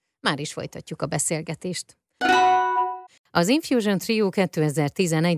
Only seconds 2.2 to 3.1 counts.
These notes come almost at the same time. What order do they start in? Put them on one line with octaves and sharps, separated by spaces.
F#5 F4 F#4 B5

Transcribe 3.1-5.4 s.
Az Infusion Trio 2011.